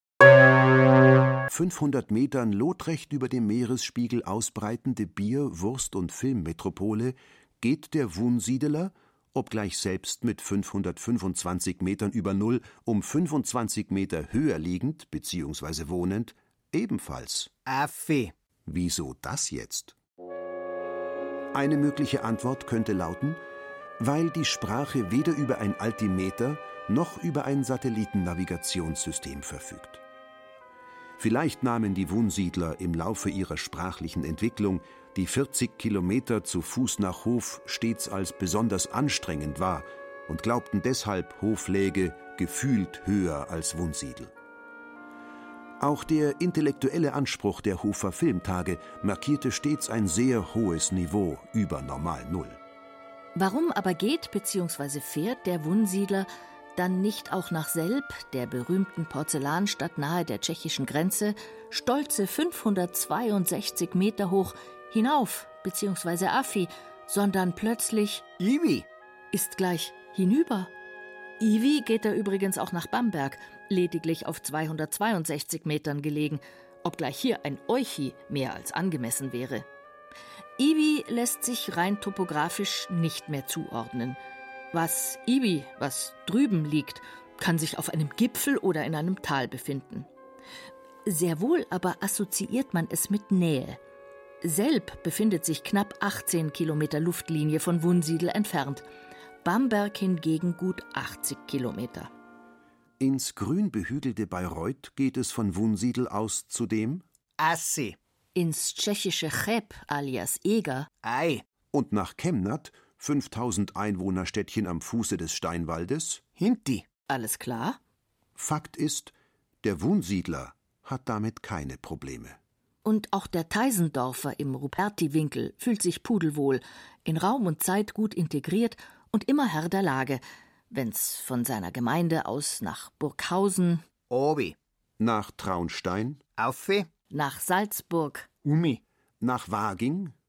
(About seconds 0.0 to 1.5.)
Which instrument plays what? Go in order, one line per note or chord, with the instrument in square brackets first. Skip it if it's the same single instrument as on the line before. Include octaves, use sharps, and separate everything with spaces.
[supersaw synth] C3 [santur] C#5